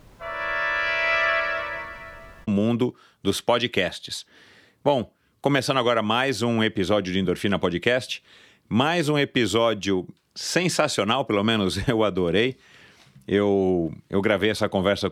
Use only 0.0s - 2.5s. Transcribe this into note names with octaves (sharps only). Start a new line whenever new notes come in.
E4 A#4 B4 C#5 D5 E5